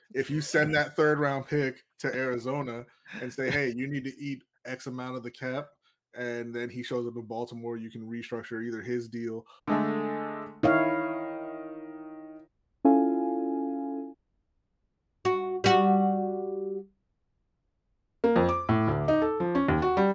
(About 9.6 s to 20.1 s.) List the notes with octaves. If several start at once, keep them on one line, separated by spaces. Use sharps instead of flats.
D3 G#3 A3
D#3 E4 C#5 F5
C#4 E4 F4 A4 F5 G#5
F#4
G3 F#4
A#3
F2
D6
A2
D2
D#4
A4
F3
C#4
D#2
F#4
G3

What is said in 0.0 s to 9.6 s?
if you send that third round pick to Arizona and say, "Hey, you need to eat X amount of the cap," and then he shows up in Baltimore, you can restructure either his deal